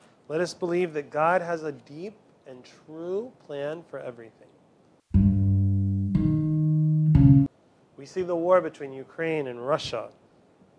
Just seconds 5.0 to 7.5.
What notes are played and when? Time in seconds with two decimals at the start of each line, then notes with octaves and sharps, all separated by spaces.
5.14 G2
6.15 D#3
7.15 C#3